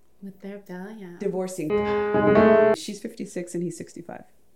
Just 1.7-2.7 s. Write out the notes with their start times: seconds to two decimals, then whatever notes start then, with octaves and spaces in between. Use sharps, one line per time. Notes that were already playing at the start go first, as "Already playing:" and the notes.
Already playing: G#3
2.14 G#3
2.27 G#3
2.35 A3